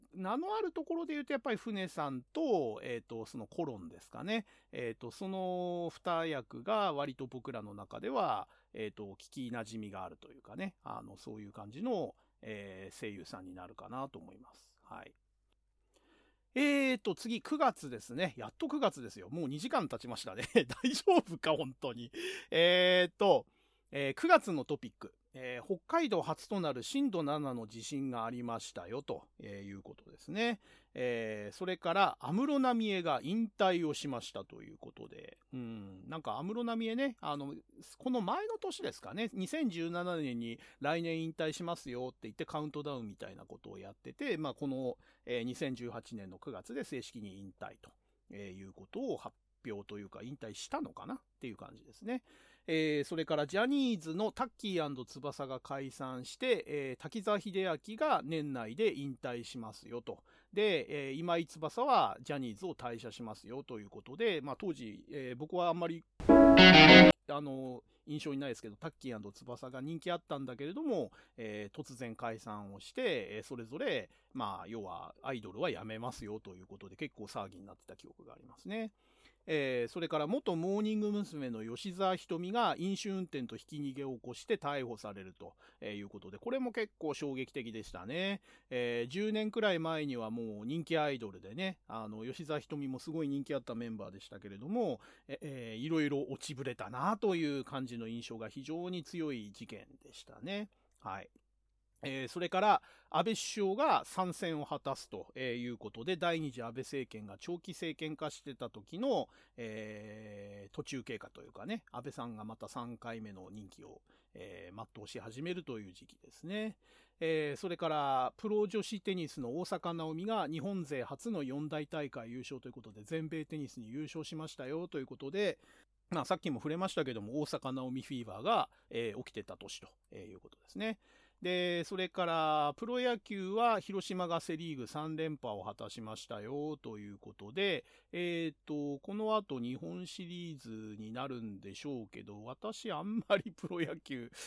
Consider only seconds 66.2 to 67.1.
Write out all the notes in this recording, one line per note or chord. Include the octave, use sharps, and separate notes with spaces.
C#4 E4
F#3
D#3
F#3 C4 D#4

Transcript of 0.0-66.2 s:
名のあるところで言うと、やっぱり船さんと、えっ、と、そのコロンですかね。えっ、と、その二役が割と僕らの中では、えっ、と、聞き馴染みがあるというかね、あの、そういう感じの、えー、声優さんになるかなと思います。はい。えーと、次、9月ですね。やっと9月ですよ。もう2時間経ちましたね。大丈夫か、本当に。えーと、えー、9月のトピック。えー、北海道初となる震度7の地震がありましたよと、いうことですね。えー、それから安室奈美恵が引退をしましたということで、うん、なんか安室奈美恵ね、あの、この前の年ですかね、2017年に来年引退しますよって言ってカウントダウンみたいなことをやってて、まあこの、えー、2018年の9月で正式に引退と。え、いうことを発表というか引退したのかなっていう感じですね。えー、それからジャニーズのタッキー翼が解散して、えー、滝沢秀明が年内で引退しますよと。で、えー、今井翼はジャニーズを退社しますよということで、まあ当時、えー、僕はあんまり